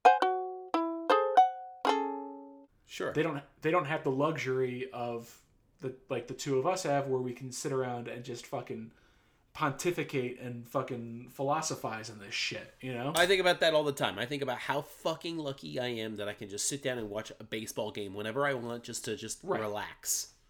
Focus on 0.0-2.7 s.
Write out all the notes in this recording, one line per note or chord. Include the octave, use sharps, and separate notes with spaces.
C5 F#5 G#5
F#4
E4
G#4 A4 C5
F#5
C#4 G#4 A4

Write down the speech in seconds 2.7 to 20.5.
sure. They don't they don't have the luxury of the like the two of us have where we can sit around and just fucking pontificate and fucking philosophize on this shit, you know? I think about that all the time. I think about how fucking lucky I am that I can just sit down and watch a baseball game whenever I want just to just Right. relax.